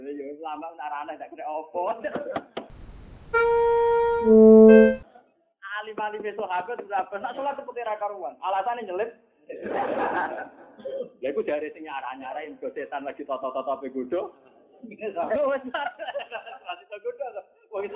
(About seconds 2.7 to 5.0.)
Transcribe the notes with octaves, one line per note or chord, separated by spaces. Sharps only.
A#4
A3
C5